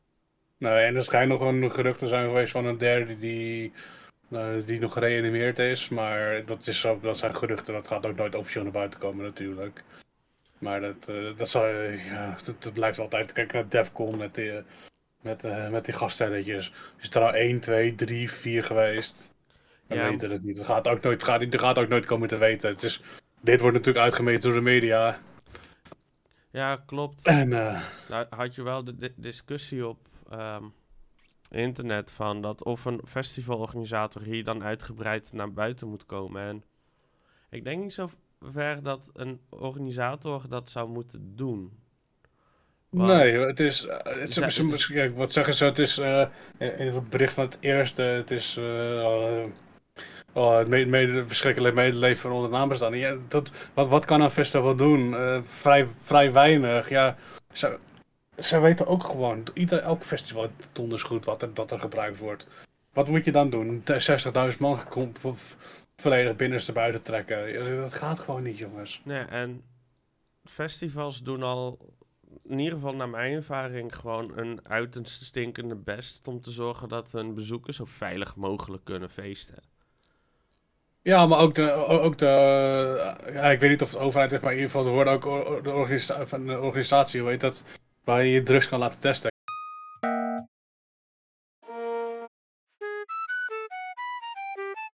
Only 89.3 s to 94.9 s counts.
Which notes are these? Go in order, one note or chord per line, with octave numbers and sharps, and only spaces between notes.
D#6
A#3 D#5 E5 F#5 G5
A#3 A#4
G#4
E6
F#6
A4
F#5
B5
A#5
G5
G4
A5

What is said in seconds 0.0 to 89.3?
nou, en er schijnt nog een gerucht te zijn geweest van een derde die, die nog gereanimeerd is. Maar dat, is dat zijn geruchten, dat gaat ook nooit officieel naar buiten komen natuurlijk. Maar dat, eh, dat, zal, eh, ja, dat, dat blijft altijd. Kijk naar Defcon met die, eh, met, eh, met die gaststelletjes. Is er nou 1, 2, 3, 4 geweest? We Ja. weten het niet. Het gaat ook nooit, gaat, gaat ook nooit komen te weten. Het is, dit wordt natuurlijk uitgemeten door de media. Ja, klopt. En Nou, had je wel de di- discussie op ehm, internet van dat of een festivalorganisator hier dan uitgebreid naar buiten moet komen. En ik denk niet zo ver dat een organisator dat zou moeten doen. Want- nee, het is. eh, het is, kijk, wat zeggen ze? Het is. eh, in het bericht van het eerste. Het is. eh, oh, het me- mede, verschrikkelijk medeleven van onder nabestaanden. Ja, dat, wat, wat kan een festival doen? Vrij, vrij weinig. Ja, ze, ze weten ook gewoon. Ieder, elk festival donders goed wat er, dat er gebruikt wordt. Wat moet je dan doen? 60.000 man volledig binnenste buiten trekken. Dat gaat gewoon niet, jongens. Nee, en festivals doen al, in ieder geval naar mijn ervaring, gewoon een uiterst stinkende best om te zorgen dat hun bezoekers zo veilig mogelijk kunnen feesten. Ja, maar ook de, ook de ja, ik weet niet of het overheid is, maar in ieder geval er worden ook de, organisa van de organisatie, hoe heet dat, waar je je drugs kan laten testen.